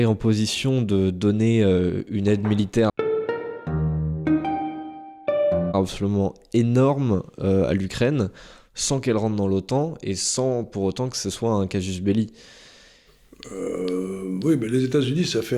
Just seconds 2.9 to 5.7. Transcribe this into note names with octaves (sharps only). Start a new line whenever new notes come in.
A4
A#4
D#2
D#4
G5
D5
F2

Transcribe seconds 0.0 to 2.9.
en position de donner une aide militaire